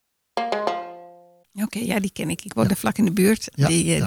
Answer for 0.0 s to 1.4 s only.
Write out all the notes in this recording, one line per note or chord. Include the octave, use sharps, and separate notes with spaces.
A#3
G#3
F3